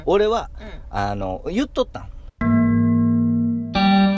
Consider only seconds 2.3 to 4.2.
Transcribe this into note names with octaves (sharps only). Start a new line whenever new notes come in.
G#2 E3 A#3
G3 G#3 D#4 G4